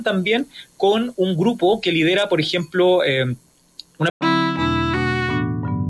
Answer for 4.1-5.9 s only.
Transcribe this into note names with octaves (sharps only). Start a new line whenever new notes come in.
D3 F#3 C4 E4
E2 B2 A3 D4 E4
B2 A3 D4 F#4
A2 E3 B3 D4
G2 D3 F#3 B3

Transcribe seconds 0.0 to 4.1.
también con un grupo que lidera, por ejemplo, eh, una